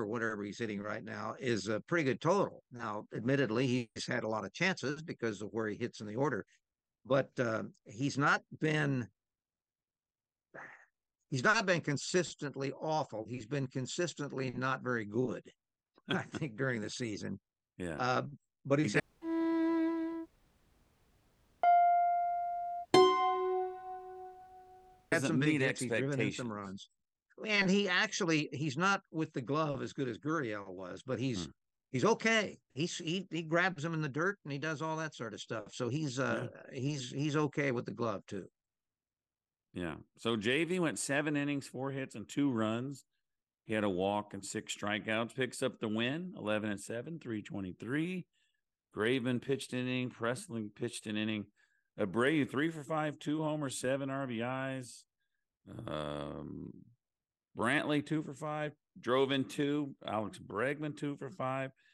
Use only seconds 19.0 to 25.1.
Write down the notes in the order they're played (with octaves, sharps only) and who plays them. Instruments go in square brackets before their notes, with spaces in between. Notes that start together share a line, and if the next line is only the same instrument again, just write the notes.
[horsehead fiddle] E4
[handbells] F5
[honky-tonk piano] F#4 [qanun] C6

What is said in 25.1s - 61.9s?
had some big hits. He's driven in some runs. And he actually he's not with the glove as good as Gurriel was, but he's Hmm. he's okay. He's he he grabs him in the dirt and he does all that sort of stuff. So he's uh he's he's okay with the glove too. Yeah. So JV went seven innings, four hits, and two runs. He had a walk and six strikeouts. Picks up the win, eleven and seven, three twenty three. Graveman pitched an inning. Pressly pitched an inning. Abreu three for five, two homers, seven RBIs. Um, Brantley two for five, drove in two. Alex Bregman two for five,